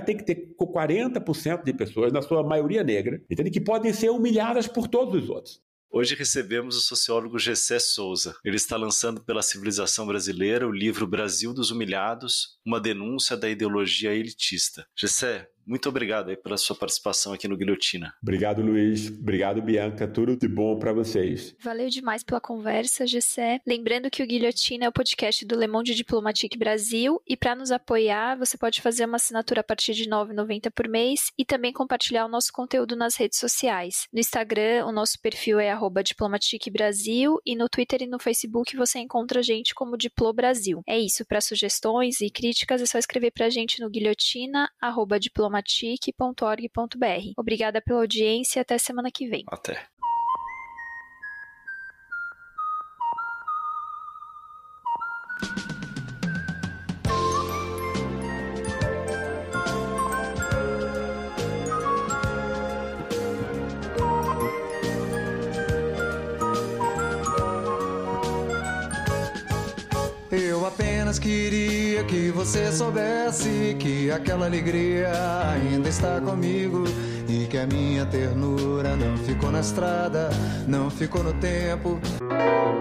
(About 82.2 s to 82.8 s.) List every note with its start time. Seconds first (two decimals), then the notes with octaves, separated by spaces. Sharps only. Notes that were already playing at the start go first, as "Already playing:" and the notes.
Already playing: B2
82.30 C#4 E4
82.39 A#4
82.46 G4 B4
82.63 A#2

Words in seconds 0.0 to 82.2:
Tem que ter 40% de pessoas, na sua maioria negra, entende? que podem ser humilhadas por todos os outros. Hoje recebemos o sociólogo Gessé Souza. Ele está lançando pela civilização brasileira o livro Brasil dos Humilhados, uma denúncia da ideologia elitista. Gessé, muito obrigado aí pela sua participação aqui no Guilhotina. Obrigado, Luiz. Obrigado, Bianca. Tudo de bom para vocês. Valeu demais pela conversa, Gessé. Lembrando que o Guilhotina é o podcast do Le Monde Diplomatique Brasil e para nos apoiar, você pode fazer uma assinatura a partir de R$ 9,90 por mês e também compartilhar o nosso conteúdo nas redes sociais. No Instagram, o nosso perfil é Diplomatique Brasil e no Twitter e no Facebook você encontra a gente como Diplo Brasil. É isso, para sugestões e críticas é só escrever para a gente no guilhotina@diplomatique diplomatic.org.br. Obrigada pela audiência e até semana que vem. Até. Apenas queria que você soubesse que aquela alegria ainda está comigo e que a minha ternura não ficou na estrada, não ficou no tempo,